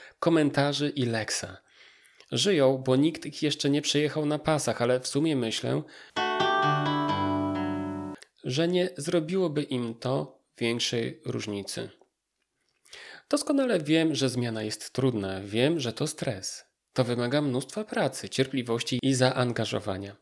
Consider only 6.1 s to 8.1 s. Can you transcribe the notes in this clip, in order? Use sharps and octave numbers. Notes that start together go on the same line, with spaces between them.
A3 F#4
G4
D3 F#4
E4
G2 E4
F#3